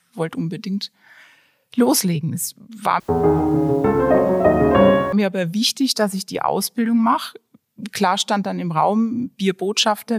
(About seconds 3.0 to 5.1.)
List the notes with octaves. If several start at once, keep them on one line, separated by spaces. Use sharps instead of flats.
E2
D#3 G#4
D#3
C#3
C#3
C#2 A4
C4 C5
D#5
F#3 C#5
F#3
E5
D#2 D#5
C#3
C5
C2 C#5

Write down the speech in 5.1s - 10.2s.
mir aber wichtig, dass ich die Ausbildung mache. Klar stand dann im Raum Bierbotschafter,